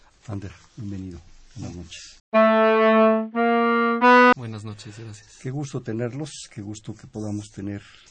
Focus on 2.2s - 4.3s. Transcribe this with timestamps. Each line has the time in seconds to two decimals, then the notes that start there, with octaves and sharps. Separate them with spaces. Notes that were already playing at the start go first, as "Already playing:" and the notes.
2.34 A3
3.35 A#3
4.02 B3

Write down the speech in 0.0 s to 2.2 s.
Ander, bienvenido. Buenas noches.